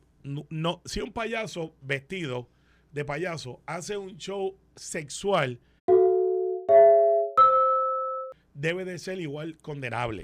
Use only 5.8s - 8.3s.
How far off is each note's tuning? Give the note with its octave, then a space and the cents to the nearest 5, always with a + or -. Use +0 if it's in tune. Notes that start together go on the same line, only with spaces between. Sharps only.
F#4 +5 A4 +0 F5 +0
G#4 -20 C#5 +0 E5 +25
C5 +0 E6 -15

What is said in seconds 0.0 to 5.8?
no, no- si un payaso vestido de payaso hace un show sexual,